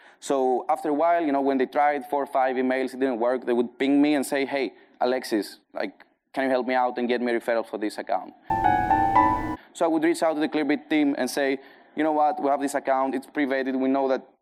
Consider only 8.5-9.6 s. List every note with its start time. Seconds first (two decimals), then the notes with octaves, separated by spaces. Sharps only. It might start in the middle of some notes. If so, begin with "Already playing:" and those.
Already playing: A2 F3 G5 A5
8.64 F#5 G#5
8.90 G5 A5
9.15 A5 B5